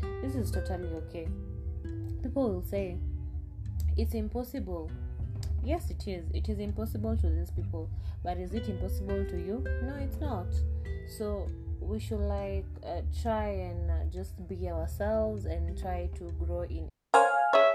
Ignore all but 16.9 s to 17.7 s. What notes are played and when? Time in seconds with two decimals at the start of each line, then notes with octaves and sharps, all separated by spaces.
17.14 A#4 C5 C#5 F5 G#5 F6
17.53 G#4 C#5 E5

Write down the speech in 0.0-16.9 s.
This is totally okay. People will say, It's impossible. Yes, it is. It is impossible to these people, but is it impossible to you? No, it's not. So, we should like uh, try and uh, just be ourselves and try to grow in